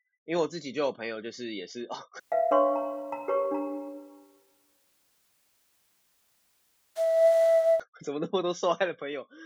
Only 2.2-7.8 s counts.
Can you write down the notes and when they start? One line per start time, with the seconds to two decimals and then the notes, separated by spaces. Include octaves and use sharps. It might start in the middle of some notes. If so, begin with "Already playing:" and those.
2.32 B4 E5 F5
2.51 D4 B4 C#5 C6 C#6
2.76 A#5
3.12 A#5
3.28 G4 A#4 B4 C#5 A#5 C#6
3.51 D4 A#5
6.97 E5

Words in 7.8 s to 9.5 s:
怎么那么多受害的朋友？